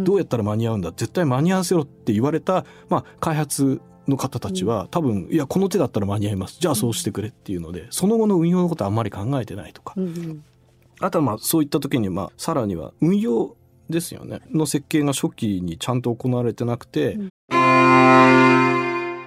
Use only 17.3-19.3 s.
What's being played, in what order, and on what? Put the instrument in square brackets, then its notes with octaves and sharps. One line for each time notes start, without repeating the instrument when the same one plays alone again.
[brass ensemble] C3 [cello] F4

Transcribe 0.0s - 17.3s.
どうやったら間に合うんだ？絶対間に合わせろって言われた、まあ、開発の方たちは、多分いやこの手だったら間に合います。じゃあそうしてくれっていうのでその後の運用のことはあんまり考えてないとか、あとはまあそういった時にまあさらには運用ですよね。の設計が初期にちゃんと行われてなくて、うん。